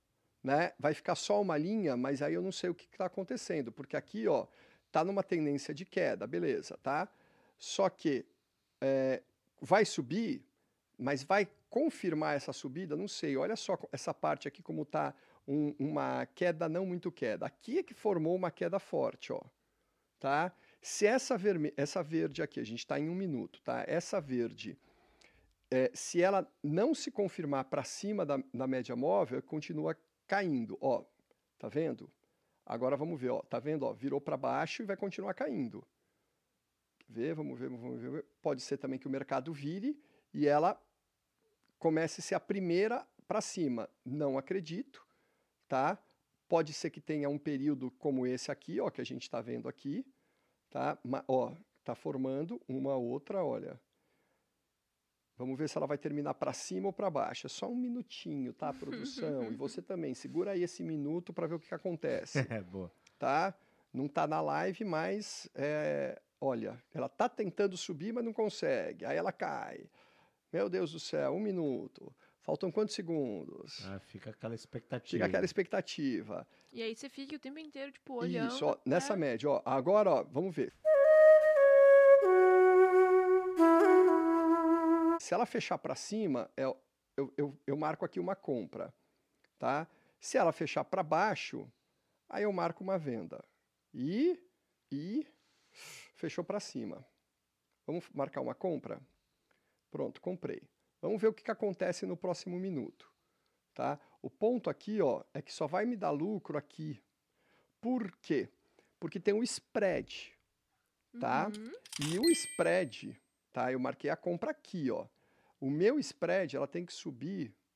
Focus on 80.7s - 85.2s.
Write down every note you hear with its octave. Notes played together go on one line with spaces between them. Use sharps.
D#5
C#5
D#5
D#5
D#5
C#5
G#4
F#4
E4
G#4
F#4
F#4
E4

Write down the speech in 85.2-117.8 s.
Se ela fechar para cima, é, eu, eu, eu marco aqui uma compra, tá? Se ela fechar para baixo, aí eu marco uma venda. E, e fechou para cima. Vamos marcar uma compra? Pronto, comprei. Vamos ver o que, que acontece no próximo minuto, tá? O ponto aqui, ó, é que só vai me dar lucro aqui. Por quê? Porque tem um spread, tá? E o spread, tá? Eu marquei a compra aqui, ó. O meu spread, ela tem que subir